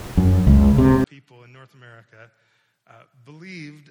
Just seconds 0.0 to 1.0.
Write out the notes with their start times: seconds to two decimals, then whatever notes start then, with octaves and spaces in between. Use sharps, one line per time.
0.17 F#2
0.47 C#2
0.78 C3